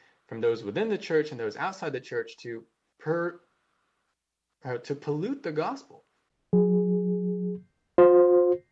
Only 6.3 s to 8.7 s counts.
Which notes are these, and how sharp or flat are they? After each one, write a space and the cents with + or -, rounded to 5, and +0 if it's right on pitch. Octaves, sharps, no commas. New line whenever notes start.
F#3 -30 G#4 +0
F4 +35 C5 +0